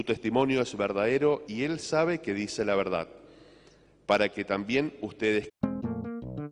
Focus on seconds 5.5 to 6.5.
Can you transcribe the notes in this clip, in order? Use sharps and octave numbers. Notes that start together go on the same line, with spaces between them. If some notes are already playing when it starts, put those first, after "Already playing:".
E1 G#3 C4
F2 A#2 A3 A#3
A#3
B1
D3